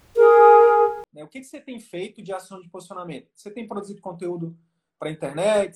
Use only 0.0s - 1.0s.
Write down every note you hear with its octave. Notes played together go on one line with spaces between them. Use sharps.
G#4 A#4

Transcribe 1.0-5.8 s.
Né? O que, que você tem feito de ação de posicionamento? Você tem produzido conteúdo para a internet?